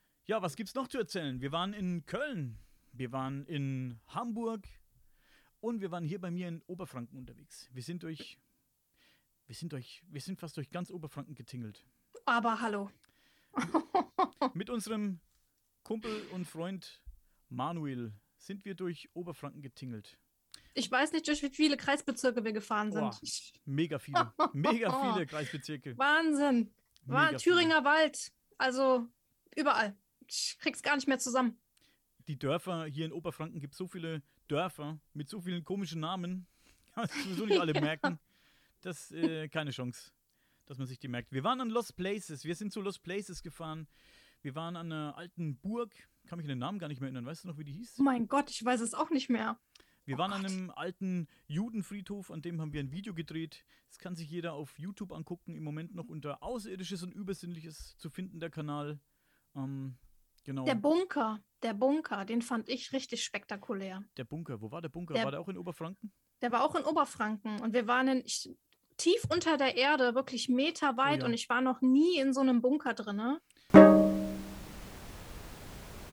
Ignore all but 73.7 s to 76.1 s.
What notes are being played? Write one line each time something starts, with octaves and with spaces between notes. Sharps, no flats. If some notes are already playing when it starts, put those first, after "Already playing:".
G3 D#4 C#5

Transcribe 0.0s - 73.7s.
Ja, was gibt's noch zu erzählen? Wir waren in Köln, wir waren in Hamburg und wir waren hier bei mir in Oberfranken unterwegs. Wir sind durch, wir sind durch, wir sind fast durch ganz Oberfranken getingelt. Aber hallo. Mit unserem Kumpel und Freund Manuel, sind wir durch Oberfranken getingelt. Ich weiß nicht, durch wie viele Kreisbezirke wir gefahren sind. Boah, mega viele, mega viele Kreisbezirke. Wahnsinn. War Thüringer Wald. Also überall. Ich krieg's gar nicht mehr zusammen. Die Dörfer hier in Oberfranken gibt so viele Dörfer mit so vielen komischen Namen. Kann man sowieso nicht alle merken. Das äh, keine Chance, dass man sich die merkt. Wir waren an Lost Places. Wir sind zu Lost Places gefahren. Wir waren an einer alten Burg. Kann mich an den Namen gar nicht mehr erinnern. Weißt du noch, wie die hieß? Oh mein Gott, ich weiß es auch nicht mehr. Wir Oh waren an Gott. einem alten Judenfriedhof, an dem haben wir ein Video gedreht. Das kann sich jeder auf YouTube angucken. Im Moment noch unter Außerirdisches und Übersinnliches zu finden, der Kanal. Ähm, genau. Der Bunker, der Bunker, den fand ich richtig spektakulär. Der Bunker. Wo war der Bunker? Der- war der auch in Oberfranken? Der war auch in Oberfranken und wir waren in, ich, tief unter der Erde, wirklich meterweit Oh ja. und ich war noch nie in so einem Bunker drin.